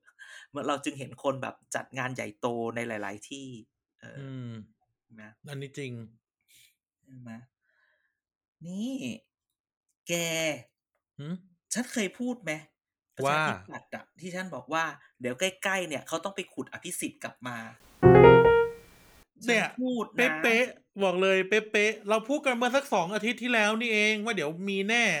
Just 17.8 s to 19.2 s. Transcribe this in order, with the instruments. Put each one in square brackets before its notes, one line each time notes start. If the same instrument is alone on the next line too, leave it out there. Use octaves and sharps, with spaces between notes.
[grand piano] C3 F3 F#4
G#4
A#4
A#4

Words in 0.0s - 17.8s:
เมื่อเราจึงเห็นคนแบบจัดงานใหญ่โตในหลาย ๆ ที่เอออืมนะอันนี้จริงใช่ไหมนี่แกหืมฉันเคยพูดไหมประว่าชาธิปัตย์อะที่ฉันบอกว่าเดี๋ยวใกล้ๆเนี่ยเขาต้องไปขุดอภิสิทธิ์กลับมา